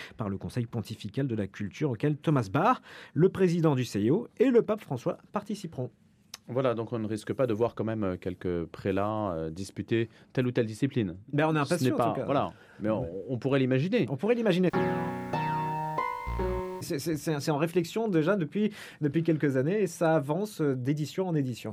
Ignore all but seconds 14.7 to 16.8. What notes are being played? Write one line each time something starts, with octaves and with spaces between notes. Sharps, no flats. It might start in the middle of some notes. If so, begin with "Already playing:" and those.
F#2 B2 E3 F#3
D#3 A5 A#5 E6
B4 C6
A#1
F#3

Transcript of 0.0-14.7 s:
par le Conseil pontifical de la culture auquel Thomas Barr, le président du CIO, et le pape François participeront. Voilà, donc on ne risque pas de voir quand même euh, quelques prélats euh, disputer telle ou telle discipline. Mais ben, on est impatient. Pas, voilà, mais on, pourrait l'imaginer. On pourrait l'imaginer.